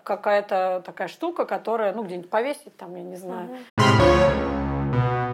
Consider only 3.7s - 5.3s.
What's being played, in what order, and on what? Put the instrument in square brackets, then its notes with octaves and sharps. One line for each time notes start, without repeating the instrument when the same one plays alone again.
[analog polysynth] A2 C3 G#3 B5 C6 F6
D2 F3 C#5
C#2
B2